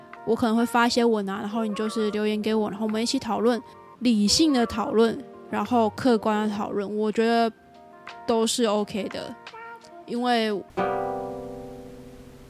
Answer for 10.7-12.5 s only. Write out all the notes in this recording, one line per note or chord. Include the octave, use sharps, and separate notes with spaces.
C3 G3 A#3 B3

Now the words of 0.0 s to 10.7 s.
我可能会发一些文啊，然后你就是留言给我，然后我们一起讨论，理性的讨论，然后客观的讨论。我觉得。都是 OK 的，因为